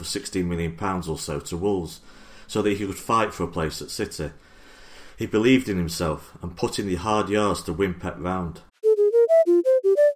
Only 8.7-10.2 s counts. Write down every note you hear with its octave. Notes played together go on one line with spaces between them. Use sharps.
A4
G#4
A#4
E5
F4
C5
G4
D5